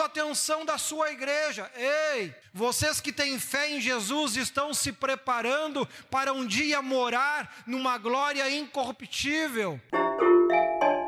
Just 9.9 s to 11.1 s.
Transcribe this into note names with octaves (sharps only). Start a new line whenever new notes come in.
D4 E4 G4 C5 E5 A#5
E4 F4 G4 A4 A#4 C5
E5 F5 G#5
D4 C#5 D#5 G#5 A5 C6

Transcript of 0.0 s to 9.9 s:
a atenção da sua igreja. Ei, vocês que têm fé em Jesus estão se preparando para um dia morar numa glória incorruptível.